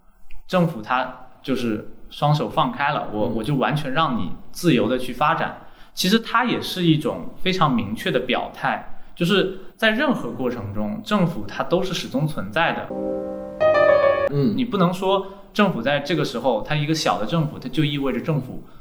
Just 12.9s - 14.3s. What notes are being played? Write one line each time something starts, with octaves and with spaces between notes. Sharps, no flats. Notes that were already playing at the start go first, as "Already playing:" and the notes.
Already playing: D#3 G3 C4
D#5
D5
C#5
C#5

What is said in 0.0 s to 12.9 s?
政府它就是双手放开了，我我就完全让你自由的去发展，其实它也是一种非常明确的表态，就是在任何过程中，政府它都是始终存在的。